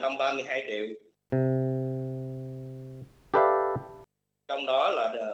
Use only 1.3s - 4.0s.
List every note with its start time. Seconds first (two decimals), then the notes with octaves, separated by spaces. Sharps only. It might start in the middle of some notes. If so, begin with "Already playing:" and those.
1.32 C3
3.34 G4 A4 B4 D5 E5 F5